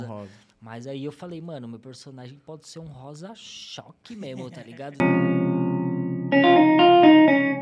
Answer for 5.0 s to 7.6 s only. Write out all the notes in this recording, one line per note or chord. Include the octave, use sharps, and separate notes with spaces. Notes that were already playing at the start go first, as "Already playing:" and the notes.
Already playing: C#2 C3 F3 C#4
C#4
F4
D#4
F4
D#4
C#4